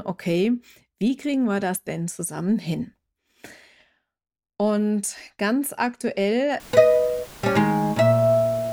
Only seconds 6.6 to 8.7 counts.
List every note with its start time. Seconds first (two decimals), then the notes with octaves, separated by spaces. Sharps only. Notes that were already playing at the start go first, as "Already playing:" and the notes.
6.73 B4 D#5
7.43 G3 C#4
7.55 D#3 G#3
7.96 A#2 E5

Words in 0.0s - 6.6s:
okay, wie kriegen wir das denn zusammen hin? Und ganz aktuell